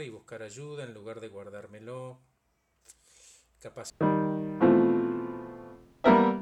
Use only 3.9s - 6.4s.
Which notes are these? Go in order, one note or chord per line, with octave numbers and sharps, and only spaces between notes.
D#3 G3
B2 E3 F3 A3 C4 F4
G3 A#3 B3 A#4 B4 E5